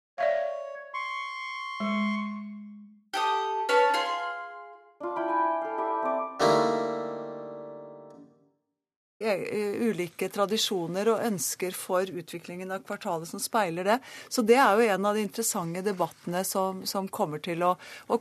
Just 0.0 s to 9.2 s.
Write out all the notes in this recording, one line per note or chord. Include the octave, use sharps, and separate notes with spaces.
C#5 D5 E5 F5
C6 C#6
G#3
G4 A4 D#6
C#4 B4 C#5 A5
F4 G#4 C6
D4 F4
E4 G5 B5
G5 G#5
A4 F5
E4 G4 E5
C4 D5
D3 G3 A3 A#3 D#4 E4